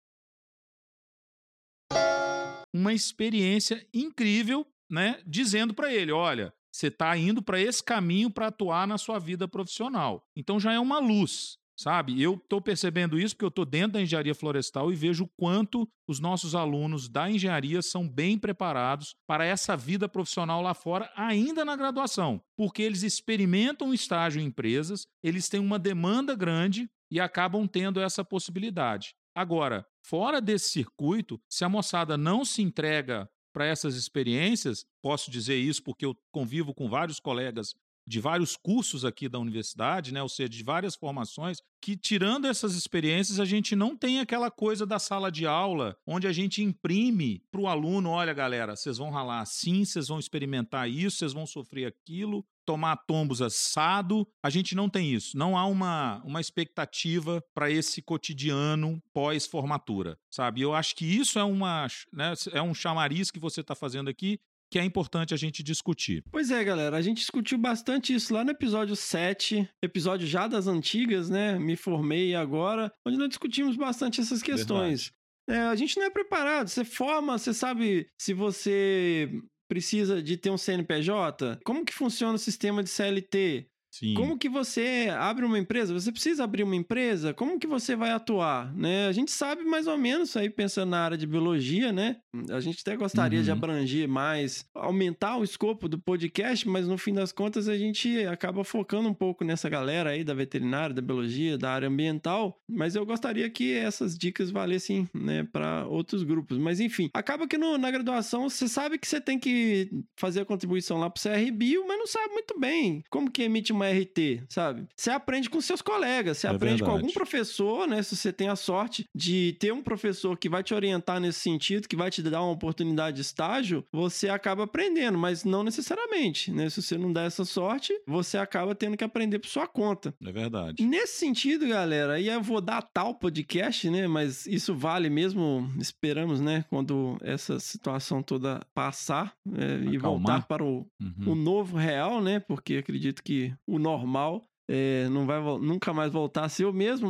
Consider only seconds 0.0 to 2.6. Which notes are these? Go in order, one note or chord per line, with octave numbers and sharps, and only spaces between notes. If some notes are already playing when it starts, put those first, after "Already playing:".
C#4 F4 G4 E5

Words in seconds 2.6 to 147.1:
uma experiência incrível, né, dizendo para ele, olha, você está indo para esse caminho para atuar na sua vida profissional. Então já é uma luz. Sabe, eu estou percebendo isso porque eu estou dentro da engenharia florestal e vejo o quanto os nossos alunos da engenharia são bem preparados para essa vida profissional lá fora, ainda na graduação, porque eles experimentam estágio em empresas, eles têm uma demanda grande e acabam tendo essa possibilidade. Agora, fora desse circuito, se a moçada não se entrega para essas experiências, posso dizer isso porque eu convivo com vários colegas de vários cursos aqui da universidade, né, ou seja, de várias formações, que tirando essas experiências, a gente não tem aquela coisa da sala de aula, onde a gente imprime para o aluno: olha, galera, vocês vão ralar assim, vocês vão experimentar isso, vocês vão sofrer aquilo, tomar tombos assado. A gente não tem isso. Não há uma, uma expectativa para esse cotidiano pós-formatura, sabe? Eu acho que isso é, uma, né, é um chamariz que você está fazendo aqui que é importante a gente discutir. Pois é, galera, a gente discutiu bastante isso lá no episódio 7, episódio já das antigas, né? Me formei agora, onde nós discutimos bastante essas questões. É, a gente não é preparado, você forma, você sabe se você precisa de ter um CNPJ, como que funciona o sistema de CLT? Sim. Como que você abre uma empresa? Você precisa abrir uma empresa? Como que você vai atuar? Né? A gente sabe mais ou menos, aí pensando na área de biologia, né? A gente até gostaria Uhum. de abranger mais, aumentar o escopo do podcast, mas no fim das contas a gente acaba focando um pouco nessa galera aí da veterinária, da biologia, da área ambiental. Mas eu gostaria que essas dicas valessem né, para outros grupos. Mas enfim, acaba que no- na graduação você sabe que você tem que fazer a contribuição lá pro CRBio, mas não sabe muito bem como que emite uma RT, sabe? Você aprende com seus colegas, você É aprende com verdade. algum professor, né? Se você tem a sorte de ter um professor que vai te orientar nesse sentido, que vai te de dar uma oportunidade de estágio, você acaba aprendendo, mas não necessariamente, né? Se você não der essa sorte, você acaba tendo que aprender por sua conta. É verdade. Nesse sentido, galera, aí eu vou dar tal podcast, né? Mas isso vale mesmo, esperamos, né? Quando essa situação toda passar é, e voltar para o, Uhum. o novo real, né? Porque acredito que o normal é, não vai nunca mais voltar a ser o mesmo,